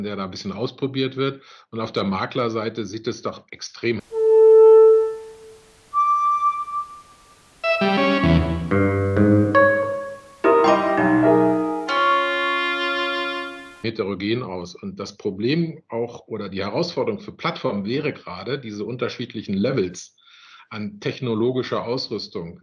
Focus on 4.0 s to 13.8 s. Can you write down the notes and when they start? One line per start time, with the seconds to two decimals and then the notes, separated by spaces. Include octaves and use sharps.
4.13 A4
5.93 D6
7.64 E5
7.81 G3
7.97 C#4
8.23 E2
8.71 G2
9.17 G#2
9.55 C#5
10.44 E4 G4 A#4 D#6
10.64 G3 E4 D#5 G5 C6 D6
10.97 B1 D#4
11.23 G#4 A#4 E5
11.89 C#4 F4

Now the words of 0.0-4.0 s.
der da ein bisschen ausprobiert wird. Und auf der Maklerseite sieht es doch extrem